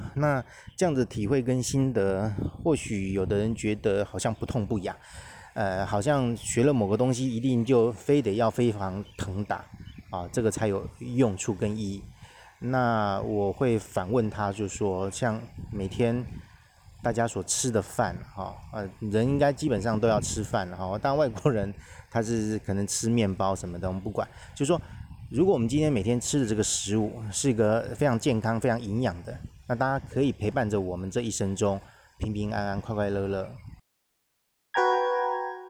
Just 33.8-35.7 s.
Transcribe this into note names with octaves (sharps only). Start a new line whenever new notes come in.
F#4 B4 G5 A#5 G#6